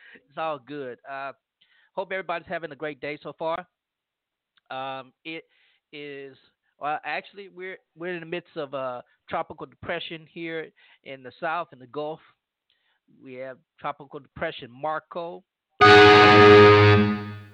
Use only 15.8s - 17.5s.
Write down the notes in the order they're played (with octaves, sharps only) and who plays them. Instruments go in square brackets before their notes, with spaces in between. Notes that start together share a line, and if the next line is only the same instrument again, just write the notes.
[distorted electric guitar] G#2 F#5 [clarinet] G#4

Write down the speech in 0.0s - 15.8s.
it's all good. Uh, hope everybody's having a great day so far. Um, it is well, actually, we're we're in the midst of a tropical depression here in the south in the Gulf we have tropical depression Marco.